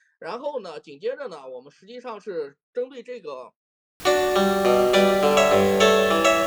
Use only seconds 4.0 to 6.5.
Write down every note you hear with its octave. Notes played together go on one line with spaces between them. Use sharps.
D4 F#4
G3
B2
G3 B4 D5
D3
C#5 E5
G2
A3 A4 C#5
E3
C#5 E5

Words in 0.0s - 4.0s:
然后呢，紧接着呢，我们实际上是针对这个